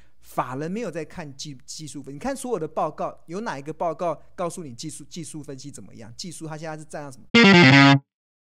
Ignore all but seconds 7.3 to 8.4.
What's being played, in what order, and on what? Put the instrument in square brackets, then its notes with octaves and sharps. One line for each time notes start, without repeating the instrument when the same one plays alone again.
[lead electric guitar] A#3
G3
F3
C3
C#3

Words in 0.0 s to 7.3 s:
法人没有在看技技术分，你看所有的报告，有哪一个报告告诉你技术技术分析怎么样？技术它现在是这样什么？